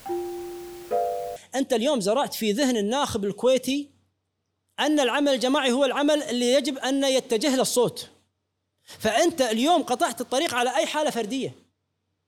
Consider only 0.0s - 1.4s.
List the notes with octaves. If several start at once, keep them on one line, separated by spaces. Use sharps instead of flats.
F4 G5
A4 B4 D5 F5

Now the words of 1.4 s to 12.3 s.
أنت اليوم زرعت في ذهن الناخب الكويتي أن العمل الجماعي هو العمل اللي يجب أن يتجه له الصوت. فأنت اليوم قطعت الطريق على أي حالة فردية.